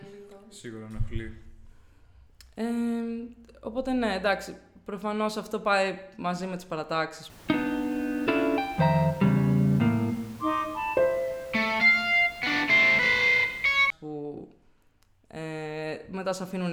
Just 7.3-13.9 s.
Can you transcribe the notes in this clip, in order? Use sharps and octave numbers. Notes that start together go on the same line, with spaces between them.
B3 D4 D#4
C#4 D4 E4 F4 A4
G5
F2 D#3 C5 E5 A#5
E2 C#3 G3
A2 A#3
D#4 C6 D6
A5 B5
C5 E5
A3
F5
B3 D4
A3 C5
B4 C5
C#5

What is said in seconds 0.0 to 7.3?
λίγο. Σίγουρα ενοχλεί. Ε, οπότε ναι, εντάξει, προφανώς αυτό πάει μαζί με τις παρατάξεις